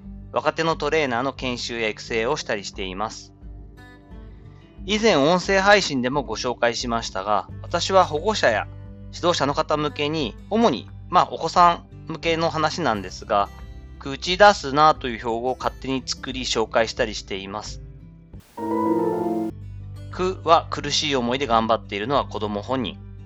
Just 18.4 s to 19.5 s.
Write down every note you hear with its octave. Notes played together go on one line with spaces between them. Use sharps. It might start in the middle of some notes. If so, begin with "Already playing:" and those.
A2 A#4 A#5
B4 B5
F3 A#4 A#5
A4 A5
A2 F4 F5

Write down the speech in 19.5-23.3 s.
苦は苦しい思いで頑張っているのは子供本人。